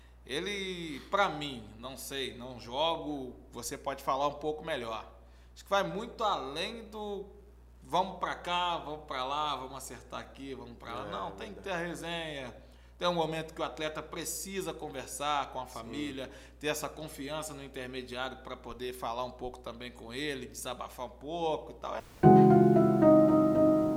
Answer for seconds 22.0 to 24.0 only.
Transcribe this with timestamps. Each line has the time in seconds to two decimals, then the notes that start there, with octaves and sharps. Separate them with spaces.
22.23 C#3 E3 G#3 F#4 F#5
22.50 F4 F5
22.76 E4 E5
23.02 D#4 D#5
23.28 D#4 D#5
23.55 D#4 D#5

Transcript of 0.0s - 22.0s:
ele, para mim, não sei, não jogo, você pode falar um pouco melhor. Acho que vai muito além do vamos para cá, vamos para lá, vamos acertar aqui, vamos para lá. É, não, tem que ter a resenha. Tem um momento que o atleta precisa conversar com a família, ter essa confiança no intermediário para poder falar um pouco também com ele, desabafar um pouco e tal, é